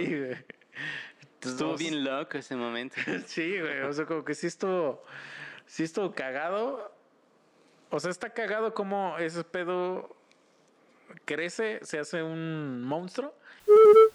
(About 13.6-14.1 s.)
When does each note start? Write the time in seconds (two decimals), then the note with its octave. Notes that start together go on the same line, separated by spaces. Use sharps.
13.68 G#4
13.77 A4
13.86 G#4
13.94 A4